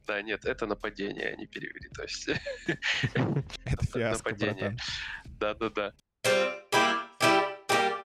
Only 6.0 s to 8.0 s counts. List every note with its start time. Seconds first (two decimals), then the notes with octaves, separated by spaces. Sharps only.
6.24 G3 C4 F4
6.72 G3 A#3 E4 G4
7.21 G3 A#3 E4 G4
7.69 G3 A#3 E4 G4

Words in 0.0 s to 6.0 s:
Да, нет, это нападение они перевели, то есть... Это фиаско, Нападение. Да-да-да.